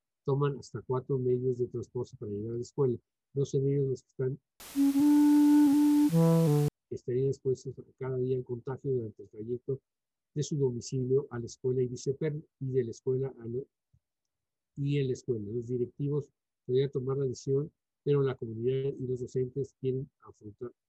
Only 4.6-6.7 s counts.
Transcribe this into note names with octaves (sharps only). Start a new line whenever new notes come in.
C#4
C#4
D4
C#4
D4
E3
D3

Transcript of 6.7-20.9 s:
estarían expuestos cada día en contagio durante el trayecto de su domicilio a la escuela y viceversa, y de la escuela a lo, y en la escuela. Los directivos podrían tomar la decisión, pero la comunidad y los docentes quieren afrontar